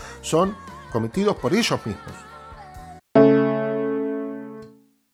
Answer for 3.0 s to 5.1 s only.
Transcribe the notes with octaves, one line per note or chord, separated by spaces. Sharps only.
C#3 A3